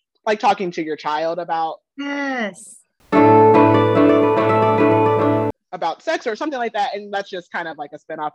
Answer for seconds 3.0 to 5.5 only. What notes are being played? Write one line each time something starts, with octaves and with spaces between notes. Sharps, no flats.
A2 A3 D4 A4
A2 A3 D4 B4
D5
A2 A3 D4 E5
D5
B4
A2 A3 D4 D5
E5
D5
A2 A3 D4 B4
B4
D5
A2 A3 D4 E5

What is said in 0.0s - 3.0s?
like talking to your child about yes